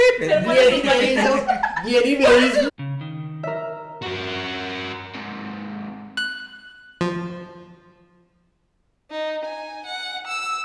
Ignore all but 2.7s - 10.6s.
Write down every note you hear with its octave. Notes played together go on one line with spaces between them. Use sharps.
C#3
D#3
A#4 E5
F#4 A#4
G#2 C3
F#6
F3
D#4
G#5
F#5
E6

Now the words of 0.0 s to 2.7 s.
Viene y me hizo, viene y me Ponen sus hizo.